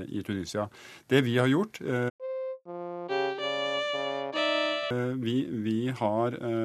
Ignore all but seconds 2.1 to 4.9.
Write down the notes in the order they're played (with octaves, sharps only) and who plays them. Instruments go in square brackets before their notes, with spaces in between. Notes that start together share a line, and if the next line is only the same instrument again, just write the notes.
[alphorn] C5
F3
[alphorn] C#3 [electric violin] G4
[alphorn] C#3 [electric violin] D5
[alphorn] C#3
[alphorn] D#4 [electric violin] D5 E5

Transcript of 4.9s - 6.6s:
vi, vi har